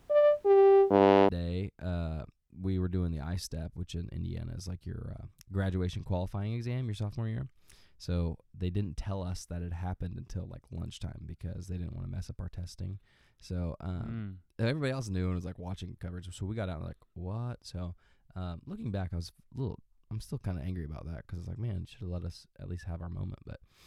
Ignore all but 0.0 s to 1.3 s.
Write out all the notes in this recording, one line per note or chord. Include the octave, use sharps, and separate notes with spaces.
D5
G4
G2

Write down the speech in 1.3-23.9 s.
day, uh, we were doing the ISTEP, which in Indiana is like your uh, graduation qualifying exam, your sophomore year. So they didn't tell us that it happened until like lunchtime because they didn't want to mess up our testing. So um, mm, everybody else knew and was like watching coverage. So we got out and like, what? So um, looking back, I was a little, I'm still kind of angry about that because it's like, man, should have let us at least have our moment. But,